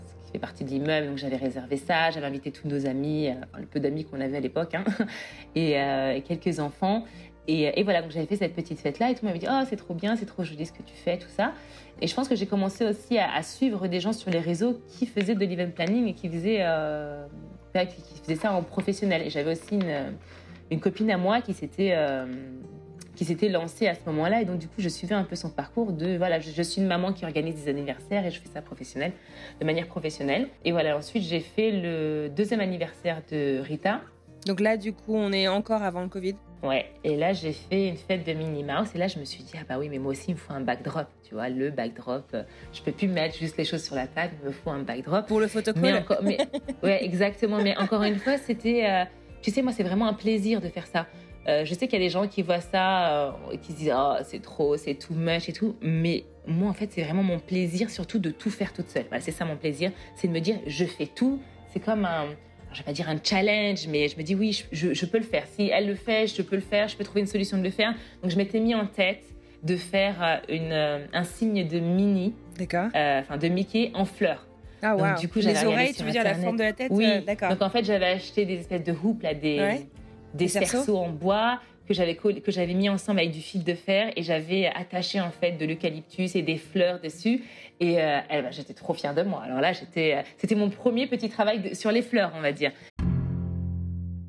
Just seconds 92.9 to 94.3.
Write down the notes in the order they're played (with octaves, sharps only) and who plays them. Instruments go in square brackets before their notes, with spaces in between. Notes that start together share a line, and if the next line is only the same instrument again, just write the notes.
[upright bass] F2 C3